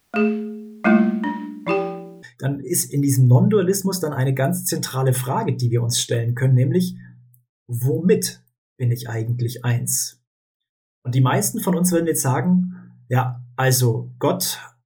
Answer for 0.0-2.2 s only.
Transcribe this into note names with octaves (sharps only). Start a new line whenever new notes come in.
A3 G#4
G3 A3 A#3 E4 F4
D4
F3 E4 G4 G5